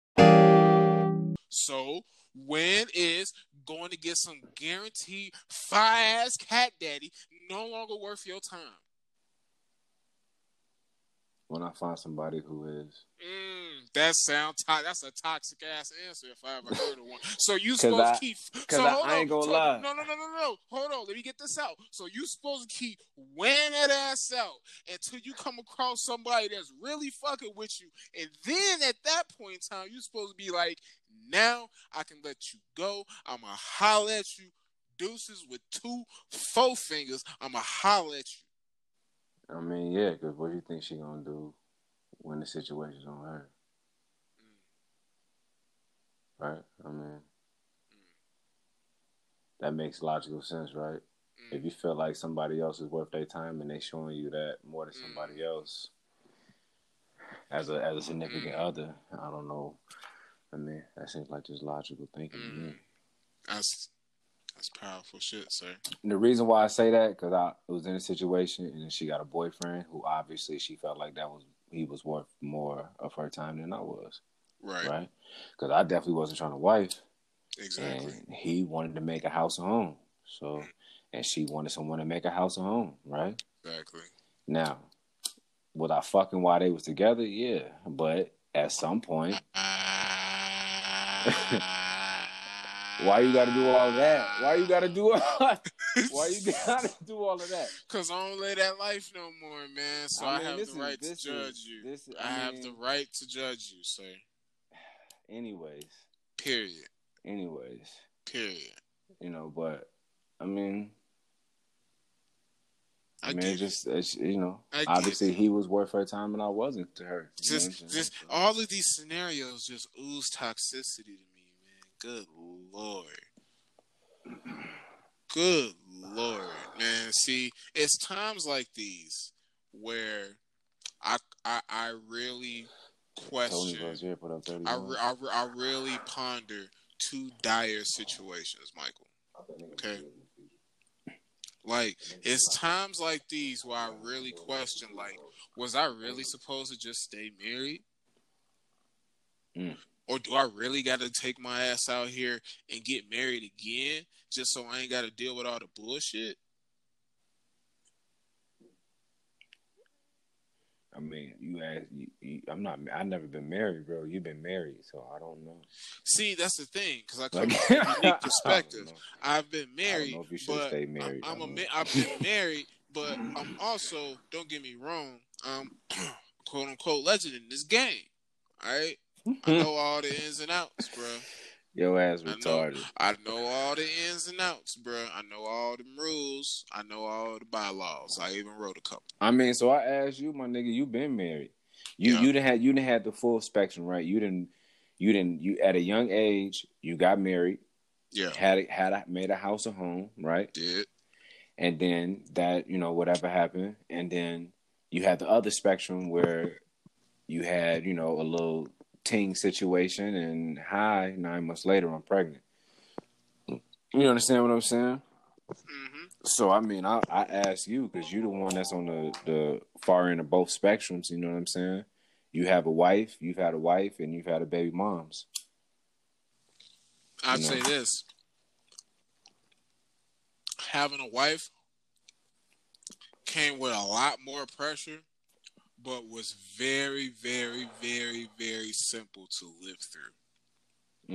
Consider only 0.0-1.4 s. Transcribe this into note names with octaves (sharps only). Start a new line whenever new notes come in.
E3 G3 A#3 C#4 D4 G4 G#4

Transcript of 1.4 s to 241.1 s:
So when is going to get some guaranteed fire ass cat daddy no longer worth your time? When I find somebody who is, Mm, that sound to- that's a toxic ass answer if I ever heard of one. So you supposed I- to keep so I- hold I ain't on. gonna So- lie. No, no, no, no, no. Hold on. Let me get this out. So you supposed to keep wearing that ass out until you come across somebody that's really fucking with you. And then at that point in time, you supposed to be like, now I can let you go. I'ma holler at you. Deuces with two four fingers. I'ma holler at you. I mean, yeah, because what do you think she gonna do when the situation's on her? Mm. Right? I mean, mm. that makes logical sense, right? If mm. you feel like somebody else is worth their time and they showing you that more than somebody else as a as a significant other, I don't know. I mean, that seems like just logical thinking to me. That's that's powerful shit, sir. And the reason why I say that because I was in a situation and she got a boyfriend who obviously she felt like that was he was worth more of her time than I was, Right. right? Because I definitely wasn't trying to wife, Exactly. and he wanted to make a house a home. So, mm-hmm. and she wanted someone to make a house a home, right? Exactly. Now, was I fucking while they was together? Yeah, but at some point, why you got to do all that? Why you got to do all? Why you got to do all of that? Cause I don't live that life no more, man. So I, mean, have this the is- right to judge is- you. is- I, I have the right to judge you, sir. Anyways, Period. anyways, Period. you know, but I mean, I, I, mean, just it's, you know, I obviously he was worth her time and I wasn't to her. it. You know just, just all of these scenarios just ooze toxicity to me. Good lord. Good lord, man. See, it's times like these where I, I, I really question. Rozier put up thirty. I, I, I really ponder two dire situations, Michael. Okay. Like it's times like these where I really question, like, was I really supposed to just stay married, Mm. Or do I really got to take my ass out here and get married again just so I ain't got to deal with all the bullshit? I mean, you ask. You, you, I'm not. I've never been married, bro. You've been married, so I don't know. See, that's the thing because I come from a unique perspective. I've been married, know if you should but married. I'm I a don't ma- know. I've been married, but I'm also don't get me wrong, um, quote unquote legend in this game. All right, I know all the ins and outs, bro. Your ass I know. retarded. I know all the ins and outs, bro. I know all the rules. I know all the bylaws. I even wrote a couple. I mean, so I asked you, my nigga, you been married. You Yeah. you didn't had you didn't had the full spectrum, right? You didn't you didn't you at a young age you got married, Yeah, had a, had a, made a house a home, right? did. And then that you know whatever happened, and then you had the other spectrum where you had you know a little teen situation, and hi, nine months later I'm pregnant. You understand what I'm saying? hmm So I mean, I I ask you because you're the one that's on the the far end of both spectrums. You know what I'm saying? You have a wife, you've had a wife, and you've had a baby moms. I'd You say this: having a wife came with a lot more pressure, but was very, very, very, very simple to live through.